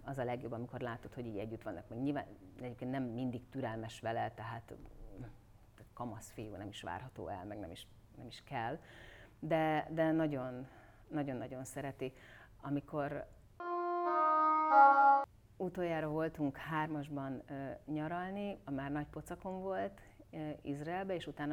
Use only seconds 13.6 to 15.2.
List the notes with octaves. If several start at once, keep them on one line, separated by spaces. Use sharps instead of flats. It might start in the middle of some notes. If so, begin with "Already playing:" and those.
Already playing: F4
D#4
C#4
C#4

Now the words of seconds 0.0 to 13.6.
az a legjobb, amikor látod, hogy így együtt vannak, meg nyilván egyébként nem mindig türelmes vele, tehát kamasz fiú nem is várható el, meg nem is, nem is kell de, de nagyon, nagyon-nagyon szereti. Amikor